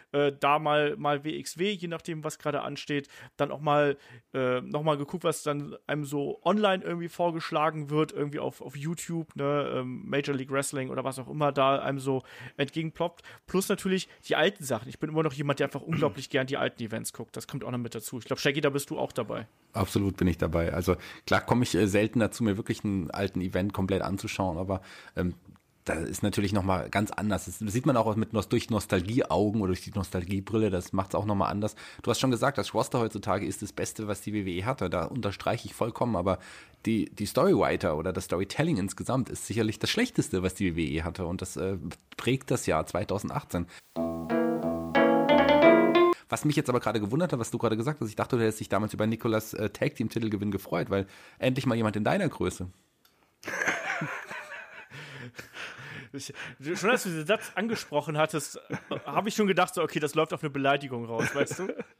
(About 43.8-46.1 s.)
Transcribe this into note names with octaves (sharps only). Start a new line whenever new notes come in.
E2
E3 A#3
E2
E3 A#3 C#4
E2 D4
C#4
D4
C#3 F3 A#3 E4
F4